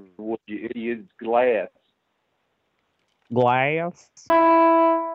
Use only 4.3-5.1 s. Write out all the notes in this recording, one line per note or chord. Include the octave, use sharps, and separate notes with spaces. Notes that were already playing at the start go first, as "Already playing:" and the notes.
Already playing: E4